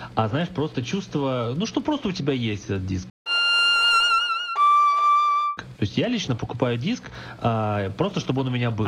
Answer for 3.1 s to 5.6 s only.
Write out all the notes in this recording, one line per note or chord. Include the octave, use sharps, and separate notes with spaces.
F6
D6
D6